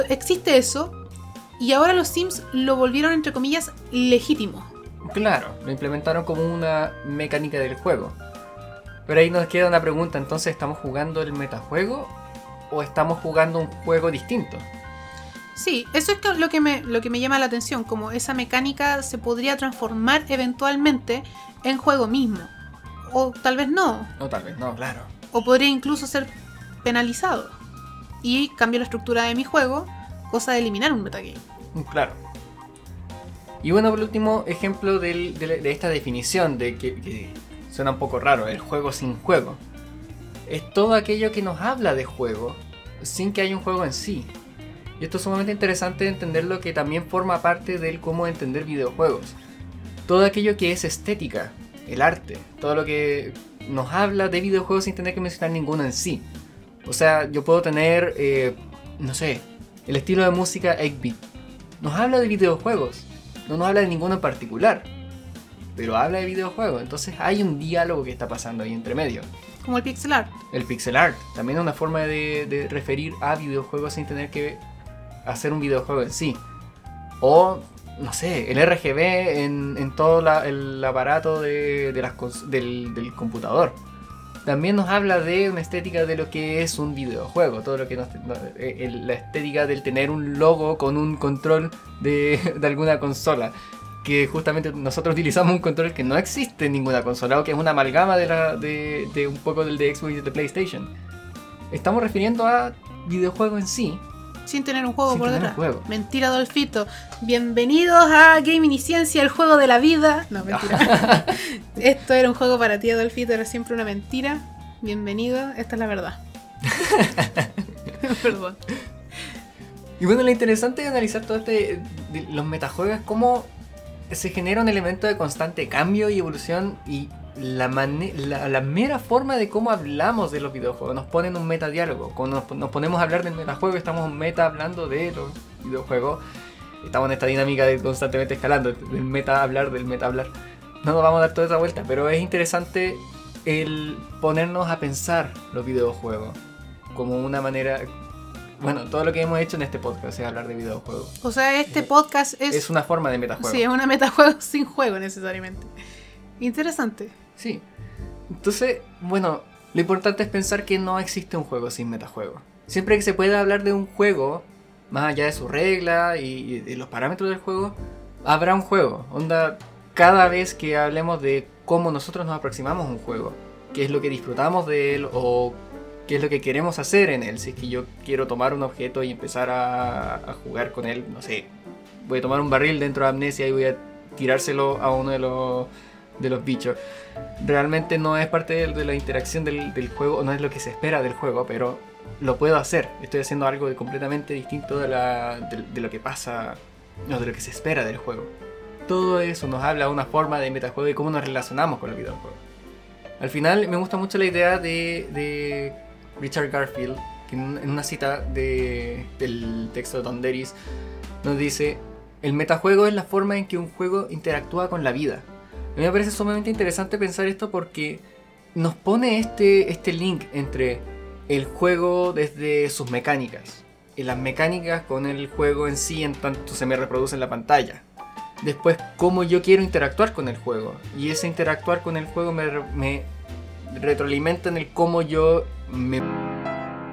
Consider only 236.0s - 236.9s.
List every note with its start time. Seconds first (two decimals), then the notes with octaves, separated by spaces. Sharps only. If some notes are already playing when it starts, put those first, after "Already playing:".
Already playing: F2 C#3 E3 G#3 C4
236.45 E5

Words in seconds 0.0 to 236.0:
existe eso, y ahora los Sims lo volvieron, entre comillas, legítimo. Claro, lo implementaron como una mecánica del juego. Pero ahí nos queda una pregunta, entonces ¿estamos jugando el metajuego o estamos jugando un juego distinto? Sí, eso es lo que, me, lo que me llama la atención, como esa mecánica se podría transformar eventualmente en juego mismo. O tal vez no, No, tal vez, no, claro. o podría incluso ser penalizado. Y cambio la estructura de mi juego, cosa de eliminar un metagame. Claro. Y bueno, por último, ejemplo del- de, de esta definición de que, que suena un poco raro, el juego sin juego. Es todo aquello que nos habla de juego sin que haya un juego en sí. Y esto es sumamente interesante entenderlo que también forma parte del cómo entender videojuegos. Todo aquello que es estética, el arte, todo lo que nos habla de videojuegos sin tener que mencionar ninguno en sí. O sea, yo puedo tener, eh, no sé, el estilo de música 8-bit. Nos habla de videojuegos, no nos habla de ninguno en particular, pero habla de videojuegos. Entonces hay un diálogo que está pasando ahí entre medio. Como el pixel art. El pixel art también es una forma de, de referir a videojuegos sin tener que hacer un videojuego en sí. O, no sé, el RGB en, en todo la- el aparato de, de las del, del computador. También nos habla de una estética de lo que es un videojuego. Todo lo que nos, no, eh, la estética del tener un logo con un control de, de alguna consola. Que justamente nosotros utilizamos un control que no existe en ninguna consola o que es una amalgama de, la, de, de un poco del de Xbox y de PlayStation. Estamos refiriendo a videojuego en sí. Sin tener un juego Sin por detrás. Mentira, Dolfito. Bienvenidos a Gaming y Ciencia, el juego de la vida. No, mentira. Esto era un juego para ti, Adolfito, era siempre una mentira. Bienvenido, esta es la verdad. Perdón. Y bueno, lo interesante de analizar todo este. de los metajuegos es cómo se genera un elemento de constante cambio y evolución y la, la, mera forma de cómo hablamos de los videojuegos. Nos ponen un metadiálogo. Cuando nos, ponemos a hablar del metajuego, estamos en meta hablando de los videojuegos. Estamos en esta dinámica de constantemente escalando, del meta hablar, del meta hablar. No nos vamos a dar toda esa vuelta, pero es interesante el ponernos a pensar los videojuegos como una manera. Bueno, todo lo que hemos hecho en este podcast es hablar de videojuegos. O sea, este podcast es, Es una forma de metajuego. sí, es una metajuego sin juego necesariamente. Interesante. Sí. Entonces, bueno, lo importante es pensar que no existe un juego sin metajuego. Siempre que se pueda hablar de un juego, más allá de su regla y, y de los parámetros del juego, habrá un juego. Onda, cada vez que hablemos de cómo nosotros nos aproximamos a un juego, qué es lo que disfrutamos de él o qué es lo que queremos hacer en él. Si es que yo quiero tomar un objeto y empezar a, a jugar con él, no sé, voy a tomar un barril dentro de Amnesia y voy a tirárselo a uno de los, de los bichos. Realmente no es parte de, la interacción del, del juego, no es lo que se espera del juego, pero lo puedo hacer. Estoy haciendo algo de completamente distinto de, la, de, de lo que pasa, no, de lo que se espera del juego. Todo eso nos habla de una forma de metajuego y cómo nos relacionamos con los videojuegos. Al final me gusta mucho la idea de, de Richard Garfield, que en, una cita de- del texto de Don Deris nos dice, el metajuego es la forma en que un juego interactúa con la vida. A mí me parece sumamente interesante pensar esto porque nos pone este, este link entre el juego desde sus mecánicas y las mecánicas con el juego en sí en tanto se me reproduce en la pantalla. Después, cómo yo quiero interactuar con el juego. Y ese interactuar con el juego me retroalimenta en el cómo yo me